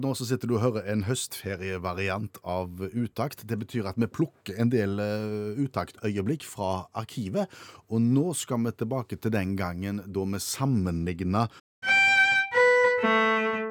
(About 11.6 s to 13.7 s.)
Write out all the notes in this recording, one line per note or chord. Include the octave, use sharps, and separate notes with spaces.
G5
B4
A3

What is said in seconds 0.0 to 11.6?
nå så sitter du og hører en høstferievariant av Utakt. Det betyr at vi plukker en del uh, utaktøyeblikk fra arkivet. Og nå skal vi tilbake til den gangen da vi sammenligna